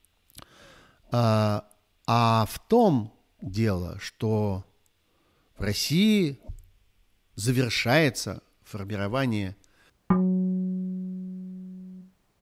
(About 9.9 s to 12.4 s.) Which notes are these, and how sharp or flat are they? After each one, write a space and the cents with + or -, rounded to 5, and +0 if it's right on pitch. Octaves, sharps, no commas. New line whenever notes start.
F#3 +0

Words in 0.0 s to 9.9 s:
А, а в том дело, что в России завершается формирование